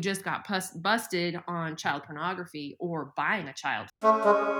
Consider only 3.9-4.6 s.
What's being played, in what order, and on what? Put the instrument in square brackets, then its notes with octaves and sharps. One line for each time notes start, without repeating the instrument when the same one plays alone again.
[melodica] A3 [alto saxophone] C#4
[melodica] G#3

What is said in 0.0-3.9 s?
just got pus- busted on child pornography or buying a child